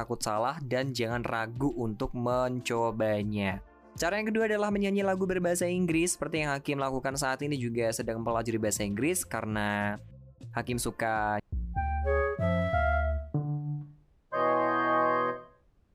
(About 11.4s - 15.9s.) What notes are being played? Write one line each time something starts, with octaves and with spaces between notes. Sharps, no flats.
A#1
D2 G5
G#4 C#5
F#2 F3 E5
D2 F5
D3
B2 E3 C#5 D#5 C6 G6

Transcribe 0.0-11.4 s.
takut salah dan jangan ragu untuk mencobanya. Cara yang kedua adalah menyanyi lagu berbahasa Inggris seperti yang Hakim lakukan saat ini juga sedang mempelajari bahasa Inggris karena Hakim suka